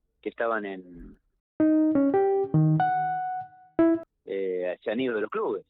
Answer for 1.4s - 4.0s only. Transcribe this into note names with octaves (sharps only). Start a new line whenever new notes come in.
D#4
C#4
G4
D#3
F#5
E4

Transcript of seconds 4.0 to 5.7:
eh, se han ido de los clubes.